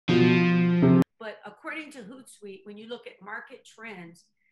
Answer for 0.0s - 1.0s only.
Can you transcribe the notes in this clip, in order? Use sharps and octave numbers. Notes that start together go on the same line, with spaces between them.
B2 F3
C3